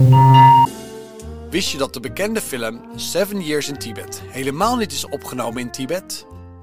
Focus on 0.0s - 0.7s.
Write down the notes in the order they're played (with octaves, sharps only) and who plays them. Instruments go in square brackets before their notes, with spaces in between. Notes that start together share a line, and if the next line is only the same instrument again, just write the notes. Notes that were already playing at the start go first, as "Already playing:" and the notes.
Already playing: [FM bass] C3
[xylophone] A#5
A#5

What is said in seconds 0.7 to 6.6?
Wist je dat de bekende film Seven Years in Tibet helemaal niet is opgenomen in Tibet?